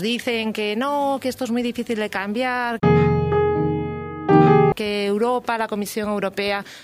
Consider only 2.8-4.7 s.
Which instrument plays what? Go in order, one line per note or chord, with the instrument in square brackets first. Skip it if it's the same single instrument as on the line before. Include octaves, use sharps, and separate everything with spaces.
[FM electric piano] F2 C3 D#3 A#3 D#4 [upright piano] G#4
[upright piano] G#4
[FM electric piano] F2 C3 D#3 A#3 D#4
[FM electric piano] F2 C3 D#3 A#3 D#4 [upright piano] G4
[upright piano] G#4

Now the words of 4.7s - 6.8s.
que Europa, la Comisión Europea,